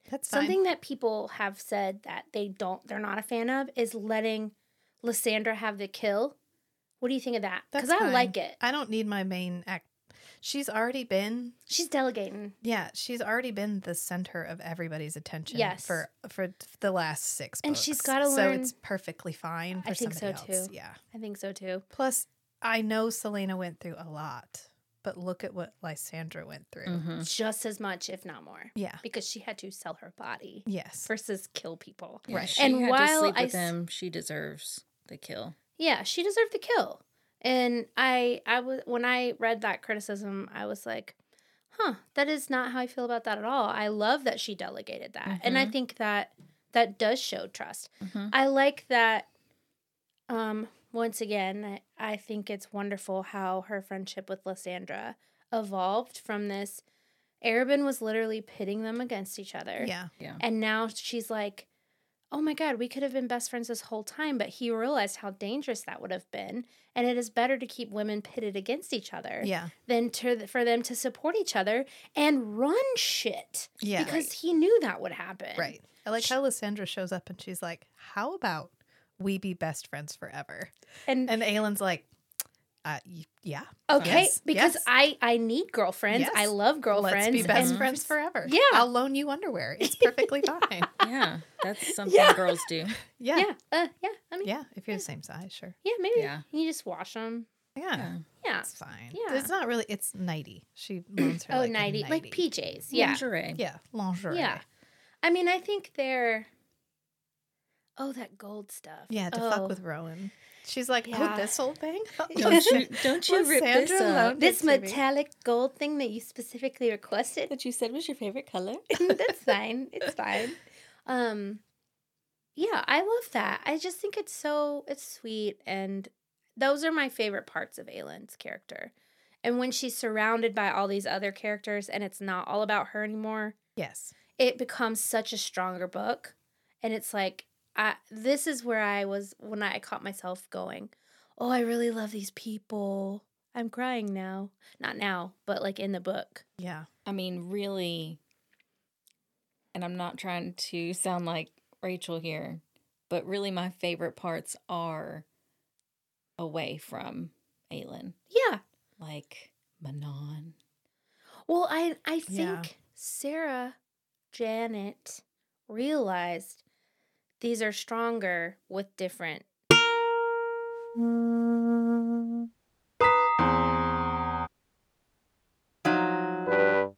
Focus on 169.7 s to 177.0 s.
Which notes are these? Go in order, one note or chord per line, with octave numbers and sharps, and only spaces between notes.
A#4
A#3
B4 A#5 D#6 B6 C7
E2 C4
F3 F#3 D#4
G2 B4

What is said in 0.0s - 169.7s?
That's fine. Something that people have said that they don't they're not a fan of is letting Lysandra have the kill. What do you think of that? Because I like it. I don't need my main act. She's already been, She's delegating. yeah, she's already been the center of everybody's attention. Yes. for for the last six. And books. she's gotta learn so it's perfectly fine. For I think so, somebody else. too. Yeah. I think so too. Plus, I know Celaena went through a lot, but look at what Lysandra went through. Mm-hmm. Just as much, if not more. Yeah. Because she had to sell her body Yes. versus kill people. Yeah, Right. She And had while to sleep I with s- him. She deserves the kill. Yeah, she deserved the kill. And I I was when I read that criticism, I was like, "Huh, that is not how I feel about that at all." I love that she delegated that. And I think that that does show trust. I like that um once again, I, I think it's wonderful how her friendship with Lysandra evolved from this Arobynn was literally pitting them against each other. Yeah. Yeah. And now she's like, oh my God, we could have been best friends this whole time. But he realized how dangerous that would have been. And it is better to keep women pitted against each other Yeah. than to, for them to support each other and run shit. Yeah. Because he knew that would happen. Right. I like how Lysandra shows up and she's like, "How about we be best friends forever?" And, And Aelin's like, uh, "Yeah, okay, yes, because yes. I, I need girlfriends. Yes. I love girlfriends. let's be best and- friends forever." Yeah. I'll loan you underwear. It's perfectly fine. Yeah, that's something Yeah. girls do. Yeah. Yeah. Uh, yeah. I mean, yeah, Yeah, if you're the same size, sure. Yeah, maybe. Yeah. You just wash them. Yeah, Yeah. it's fine. Yeah. it's not really. It's nighty. She loans her Oh, like a nighty. Like PJs. Yeah. Lingerie. Yeah, lingerie. Yeah. I mean, I think they're. Oh, that gold stuff. yeah. To oh. fuck with Rowan. She's like, Yeah. oh, this whole thing. Don't you don't you rip this up? this it to me. metallic gold thing that you specifically requested. That you said was your favorite color. That's fine. It's fine. Um, yeah, I love that. I just think it's so it's sweet, and those are my favorite parts of Aelin's character. And when she's surrounded by all these other characters, and it's not all about her anymore, Yes. it becomes such a stronger book. And it's like, I, this is where I was when I caught myself going, Oh, I really love these people. I'm crying now. Not now, but like in the book. Yeah. I mean, really, and I'm not trying to sound like Rachel here, but really my favorite parts are away from Aelin. Yeah. Like Manon. Well, I I think Yeah. Sarah Janet realized these are stronger with different